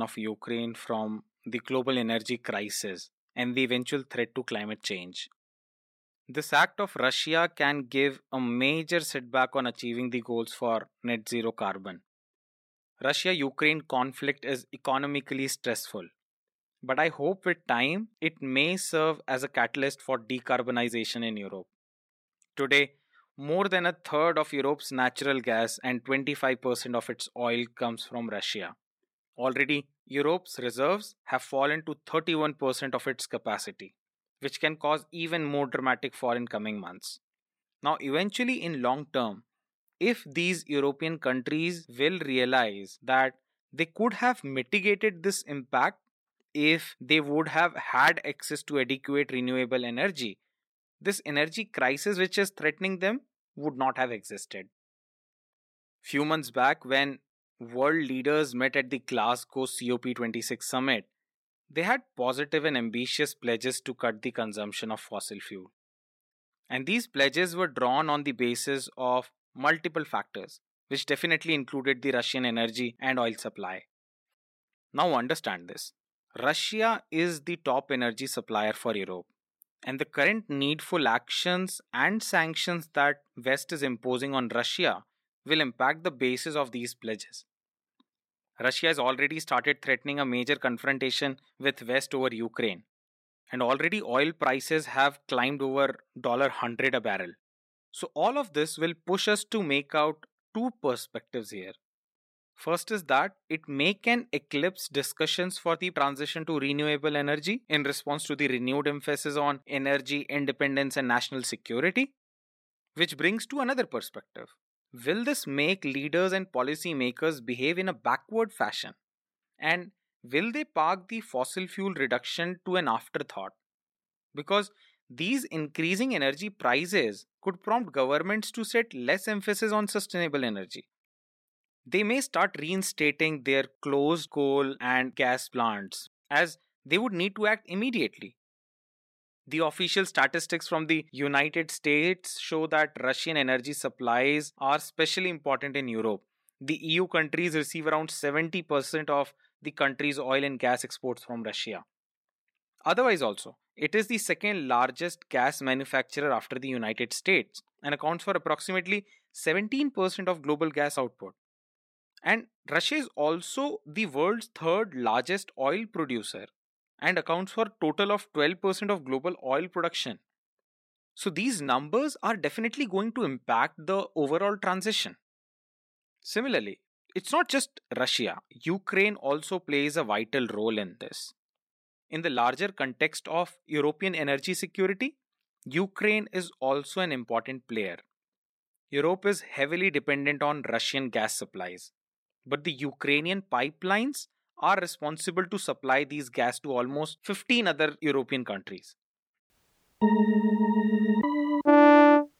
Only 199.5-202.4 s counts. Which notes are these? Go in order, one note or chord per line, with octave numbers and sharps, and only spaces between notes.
G#3 A3 A#5
D4 B5
D4 E4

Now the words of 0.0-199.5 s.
of Ukraine from the global energy crisis and the eventual threat to climate change. This act of Russia can give a major setback on achieving the goals for net zero carbon. Russia Ukraine conflict is economically stressful, but I hope with time it may serve as a catalyst for decarbonization in Europe. Today, more than a third of Europe's natural gas and 25% of its oil comes from Russia. Already, Europe's reserves have fallen to 31% of its capacity which can cause even more dramatic fall in coming months. Now, eventually, in long term, if these European countries will realize that they could have mitigated this impact if they would have had access to adequate renewable energy, this energy crisis which is threatening them would not have existed. Few months back, when world leaders met at the Glasgow COP26 summit, they had positive and ambitious pledges to cut the consumption of fossil fuel. And these pledges were drawn on the basis of multiple factors, which definitely included the Russian energy and oil supply. Now, understand this Russia is the top energy supplier for Europe, and the current needful actions and sanctions that West is imposing on Russia will impact the basis of these pledges. Russia has already started threatening a major confrontation with West over Ukraine. And already oil prices have climbed over $100 a barrel. So, all of this will push us to make out two perspectives here. First is that it may can eclipse discussions for the transition to renewable energy in response to the renewed emphasis on energy independence and national security. Which brings to another perspective Will this make leaders and policymakers behave in a backward fashion? And will they park the fossil fuel reduction to an afterthought? Because these increasing energy prices could prompt governments to set less emphasis on sustainable energy. They may start reinstating their closed coal and gas plants as they would need to act immediately. The official statistics from the United States show that Russian energy supplies are especially important in Europe. The EU countries receive around 70% of the country's oil and gas exports from Russia. Otherwise, also, it is the second largest gas manufacturer after the United States and accounts for approximately 17% of global gas output. And Russia is also the world's third largest oil producer and accounts for total of 12% of global oil production. So these numbers are definitely going to impact the overall transition. Similarly, it's not just Russia, Ukraine also plays a vital role in this. In the larger context of European energy security, Ukraine is also an important player. Europe is heavily dependent on Russian gas supplies, but the Ukrainian pipelines are responsible to supply these gas to almost 15 other European countries.